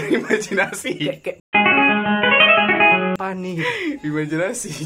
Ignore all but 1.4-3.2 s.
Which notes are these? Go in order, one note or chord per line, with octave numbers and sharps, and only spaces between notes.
G#3 G#4
F#4
C#4
G#4
G#3
G#3
G#3 B4
C#5
G#3 D#5
E5
G#3 G#4
F#4
E4
G#4
F#3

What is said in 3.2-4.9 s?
pani gitu. Imajinasi